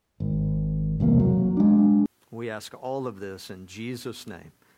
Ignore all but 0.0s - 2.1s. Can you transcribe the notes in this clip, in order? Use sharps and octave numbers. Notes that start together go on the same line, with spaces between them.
G#1
E1 C2 E3 A#3
F#3
G#3 D4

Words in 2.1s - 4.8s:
We ask all of this in Jesus' name.